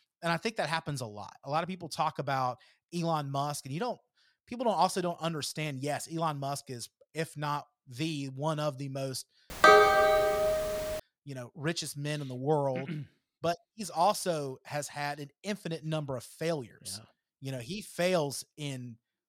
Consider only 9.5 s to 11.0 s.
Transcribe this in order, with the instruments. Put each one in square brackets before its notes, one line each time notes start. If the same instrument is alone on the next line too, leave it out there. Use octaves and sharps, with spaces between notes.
[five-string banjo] G4 [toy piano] G#4 G5 D#6 [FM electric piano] D#5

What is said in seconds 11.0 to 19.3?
you know, richest men in the world, but he's also has had an infinite number of failures. Yeah. You know, he fails in